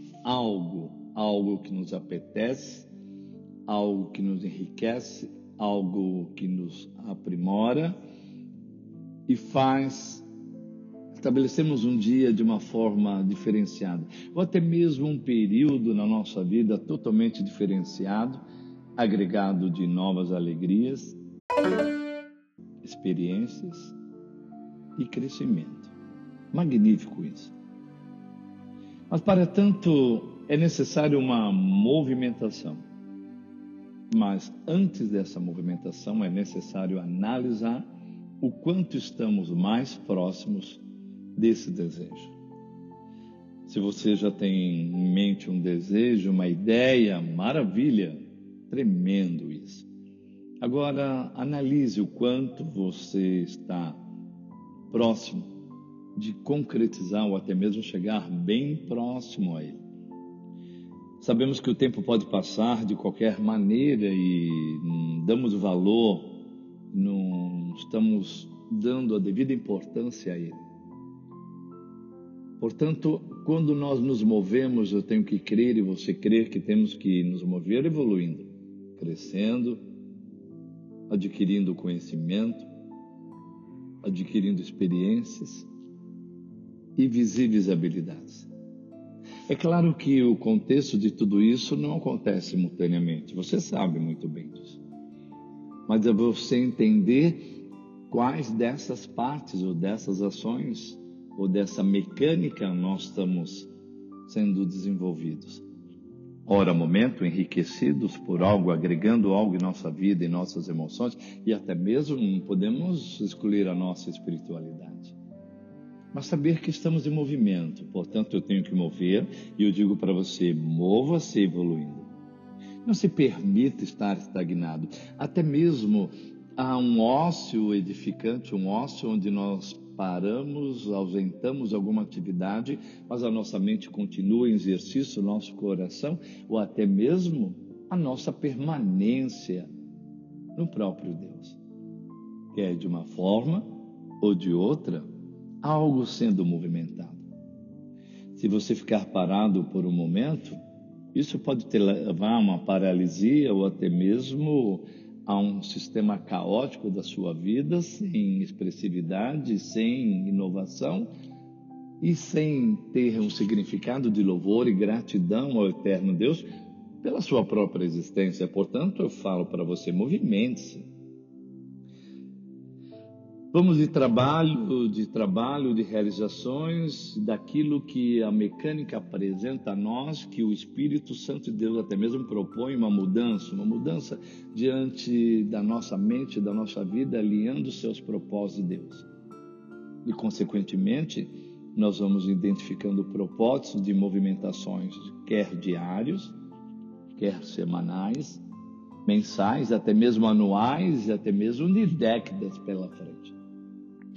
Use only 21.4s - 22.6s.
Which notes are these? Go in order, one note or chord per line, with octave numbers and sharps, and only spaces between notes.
B4
D4
F#3
A3
D4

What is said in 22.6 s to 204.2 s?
experiências e crescimento. Magnífico isso. Mas, para tanto, é necessário uma movimentação. Mas antes dessa movimentação, é necessário analisar o quanto estamos mais próximos desse desejo. Se você já tem em mente um desejo, uma ideia, maravilha, tremendo isso. Agora, analise o quanto você está próximo de concretizar ou até mesmo chegar bem próximo a ele. Sabemos que o tempo pode passar de qualquer maneira e damos valor, não estamos dando a devida importância a ele. Portanto, quando nós nos movemos, eu tenho que crer e você crer que temos que nos mover evoluindo, crescendo, adquirindo conhecimento, adquirindo experiências e visíveis habilidades. É claro que o contexto de tudo isso não acontece simultaneamente, você sabe muito bem disso. Mas é você entender quais dessas partes ou dessas ações ou dessa mecânica nós estamos sendo desenvolvidos. Ora, momento, enriquecidos por algo, agregando algo em nossa vida, em nossas emoções e até mesmo podemos excluir a nossa espiritualidade. Mas saber que estamos em movimento, portanto eu tenho que mover e eu digo para você: mova-se evoluindo. Não se permita estar estagnado. Até mesmo há um ócio edificante, um ócio onde nós paramos, ausentamos alguma atividade, mas a nossa mente continua em exercício, o nosso coração, ou até mesmo a nossa permanência no próprio Deus. Quer de uma forma ou de outra, algo sendo movimentado. Se você ficar parado por um momento, isso pode te levar a uma paralisia ou até mesmo a um sistema caótico da sua vida, sem expressividade, sem inovação e sem ter um significado de louvor e gratidão ao eterno Deus pela sua própria existência. Portanto, eu falo para você: movimente-se. Vamos de trabalho, de trabalho, de realizações, daquilo que a mecânica apresenta a nós, que o Espírito Santo de Deus até mesmo propõe uma mudança, uma mudança diante da nossa mente, da nossa vida, alinhando seus propósitos de Deus. E, consequentemente, nós vamos identificando propósitos de movimentações, quer diários, quer semanais, mensais, até mesmo anuais e até mesmo de décadas pela frente.